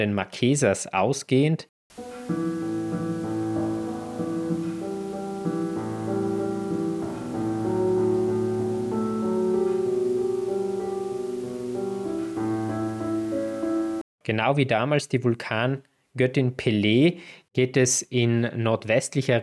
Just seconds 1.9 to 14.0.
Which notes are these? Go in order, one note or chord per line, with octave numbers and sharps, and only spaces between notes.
B3
E3
A2
E3
A2
A1
B3
E3
E3
G3
G3
E3
A2
G3
G3
E3
B1
A2
F#3
A2
A2
B1
A3
F#3
G4
B2
G4
G3
G4
B2
B2
G3
E4
A2
E4
E4
C#4
E4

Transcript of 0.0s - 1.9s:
den Marquesas ausgehend,